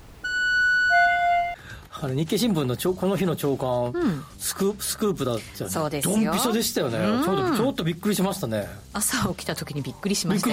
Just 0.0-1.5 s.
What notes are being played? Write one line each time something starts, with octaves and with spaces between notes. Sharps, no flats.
F#6
F5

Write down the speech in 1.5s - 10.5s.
あの日経新聞のこの日の朝刊、うん、スクスクープだったよね。そうですよ。ドンピシャでしたよね、うん、ちょっとちょっとびっくりしましたね。朝起きた時にびっくりしました。